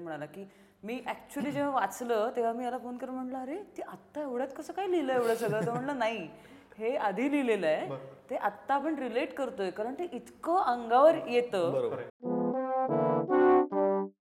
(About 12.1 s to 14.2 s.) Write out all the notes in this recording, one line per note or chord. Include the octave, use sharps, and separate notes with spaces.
F3 G#3 B3
C4
D3 E3 A#3 B3 E4
C4 D4 F#4
G3 D4